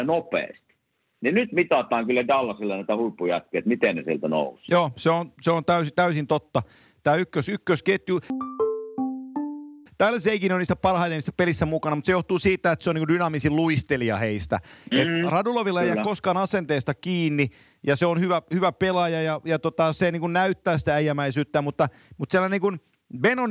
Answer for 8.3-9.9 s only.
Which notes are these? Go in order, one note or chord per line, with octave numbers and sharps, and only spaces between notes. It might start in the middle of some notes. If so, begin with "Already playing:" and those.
Already playing: C4
D6
A4 C6
C4
D4 A5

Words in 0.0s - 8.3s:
ja nopeasti. Niin nyt mitataan kyllä Dallasilla näitä huippujätkiä, että miten ne sieltä nousee. Joo, se on, se on täysin, täysin totta tämä ykkös, ykkösketju.